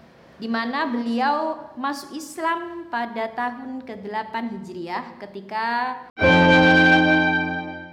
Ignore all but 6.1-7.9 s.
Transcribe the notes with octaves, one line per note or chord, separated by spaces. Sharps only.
F2 F3 D#4 C5 G5